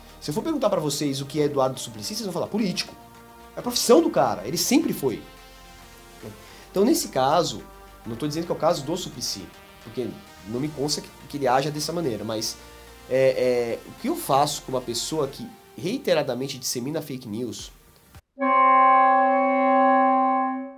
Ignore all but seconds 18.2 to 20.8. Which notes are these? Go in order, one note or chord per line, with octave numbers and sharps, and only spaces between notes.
C4 C#5